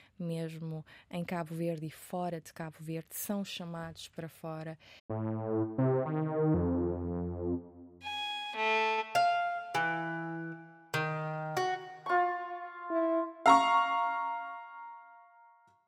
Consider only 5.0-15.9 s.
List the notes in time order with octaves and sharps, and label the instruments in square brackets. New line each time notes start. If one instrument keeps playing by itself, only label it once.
[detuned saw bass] A2
C3
D#3
F2
[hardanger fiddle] G#5
A3
[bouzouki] F5
E3
D#3
F#4
[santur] F4 C#6
[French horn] E4
[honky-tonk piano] F5 A#5 C#6